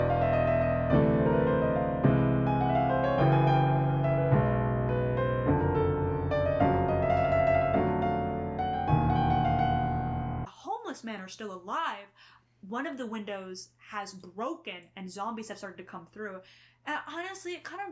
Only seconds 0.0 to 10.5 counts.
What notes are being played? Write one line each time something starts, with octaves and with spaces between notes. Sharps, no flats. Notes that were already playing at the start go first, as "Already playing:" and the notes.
Already playing: E1 E2 B2 D5 D#5
F5
E5
D#5
E5
D#5
D2 C3 E3 A3 D5
C5
A#4
B4
C5
D#5
F5
C2 C3 E3 G#3
G#5
F#5
E5
F5
C5
C#5
F#1 F#2 C#3 E3 G5
G#5
G5
E5
B4
B1 B2 G#3
B4
C5
F#1 F2 D3
A#4
A4
D5
D#5
F#1 F2 C#3 F#3 F5
D#5
E5
F5
E5
F5
E5
F5
E5
F5
E5
F2 D3 F#3 A3 F5
F5
F#5
G5
E1 D#2 D#3 G#5
F#5
G5
F#5
F5
F#5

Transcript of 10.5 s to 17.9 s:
homeless man are still alive, one of the windows has broken and zombies have started to come through. And honestly, it kind of